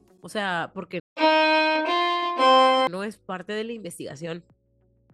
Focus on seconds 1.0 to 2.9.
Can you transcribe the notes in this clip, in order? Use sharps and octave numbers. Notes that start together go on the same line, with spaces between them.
D#4
F4
C4 C6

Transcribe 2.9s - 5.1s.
no es parte de la investigación.